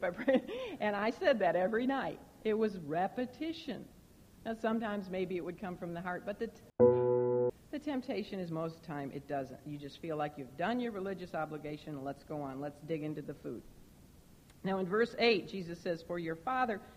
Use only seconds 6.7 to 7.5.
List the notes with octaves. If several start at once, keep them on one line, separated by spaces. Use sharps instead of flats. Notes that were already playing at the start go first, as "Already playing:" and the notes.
B2 B3 B4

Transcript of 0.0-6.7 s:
I pray, and I said that every night. It was repetition. Now, sometimes maybe it would come from the heart, but the,